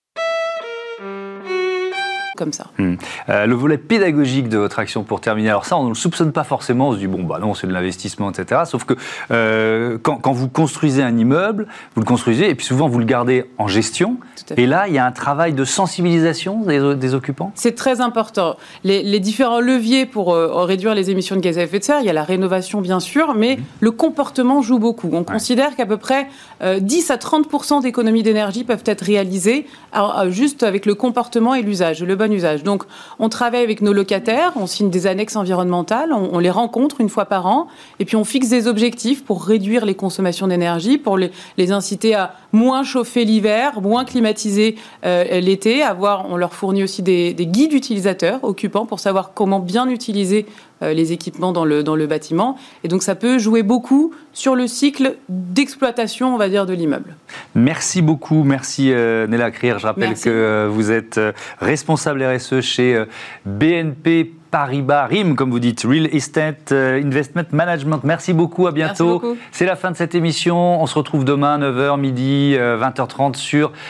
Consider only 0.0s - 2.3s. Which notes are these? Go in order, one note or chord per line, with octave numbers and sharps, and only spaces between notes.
E5
A#4
G3
F#4
G5